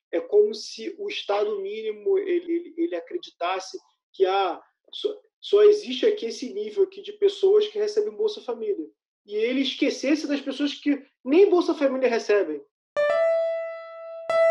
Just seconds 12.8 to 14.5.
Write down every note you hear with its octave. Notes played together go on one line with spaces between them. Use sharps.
D5
E5
E5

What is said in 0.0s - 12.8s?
é como se o Estado mínimo ele, ele, ele acreditasse que ah, só, só, existe aqui esse nível aqui de pessoas que recebem Bolsa Família. E ele esquecesse das pessoas que nem Bolsa Família recebem.